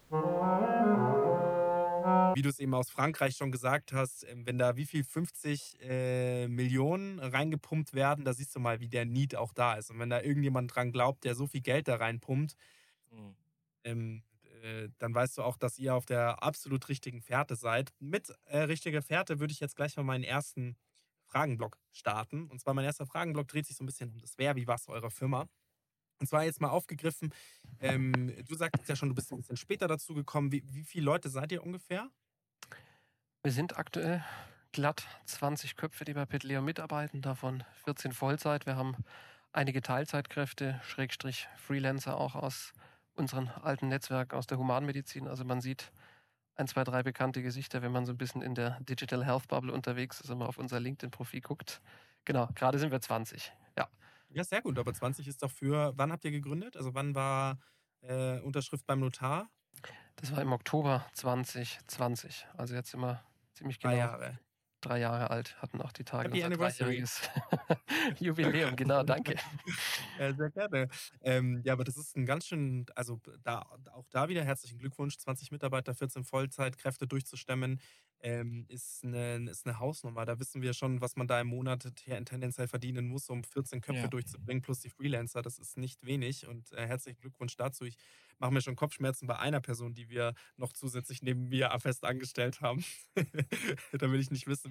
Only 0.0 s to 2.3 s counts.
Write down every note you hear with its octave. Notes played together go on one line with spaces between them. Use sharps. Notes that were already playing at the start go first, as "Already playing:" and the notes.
D#3
F3
F#3
A#3
G#3
B2
C#3
F3
F#3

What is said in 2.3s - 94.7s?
wie du es eben aus Frankreich schon gesagt hast, ähm, wenn da wie viel 50 äh, Millionen reingepumpt werden, da siehst du mal, wie der Need auch da ist. Und wenn da irgendjemand dran glaubt, der so viel Geld da reinpumpt, ähm, äh, dann weißt du auch, dass ihr auf der absolut richtigen Fährte seid. Mit äh, richtiger Fährte würde ich jetzt gleich mal meinen ersten Fragenblock starten. Und zwar mein erster Fragenblock dreht sich so ein bisschen um das Wer, wie was eurer Firma. Und zwar jetzt mal aufgegriffen, ähm, du sagtest ja schon, du bist ein bisschen später dazu gekommen. Wie, wie viele Leute seid ihr ungefähr? Wir sind aktuell glatt 20 Köpfe, die bei Petleo mitarbeiten, davon 14 Vollzeit. Wir haben einige Teilzeitkräfte, Schrägstrich Freelancer auch aus unserem alten Netzwerk aus der Humanmedizin. Also man sieht ein, zwei, drei bekannte Gesichter, wenn man so ein bisschen in der Digital Health Bubble unterwegs ist und mal auf unser LinkedIn-Profil guckt. Genau, gerade sind wir 20. Ja, Ja, sehr gut, aber 20 ist doch für, wann habt ihr gegründet? Also wann war äh, Unterschrift beim Notar? das war im Oktober 2020. Also jetzt sind wir ziemlich genau Drei Jahre. drei Jahre alt, hatten auch die Tage Happy unser dreijähriges Jubiläum. Genau, danke. Ja, sehr gerne. Ähm, ja, aber das ist ein ganz schön, also da, auch da wieder herzlichen Glückwunsch, 20 Mitarbeiter, 14 Vollzeitkräfte durchzustemmen, ähm, ist, eine, ist eine Hausnummer. Da wissen wir schon, was man da im Monat te- tendenziell verdienen muss, um 14 Köpfe Ja. durchzubringen, plus die Freelancer. Das ist nicht wenig und äh, herzlichen Glückwunsch dazu. Ich mache mir schon Kopfschmerzen bei einer Person, die wir noch zusätzlich neben mir fest angestellt haben. da will ich nicht wissen,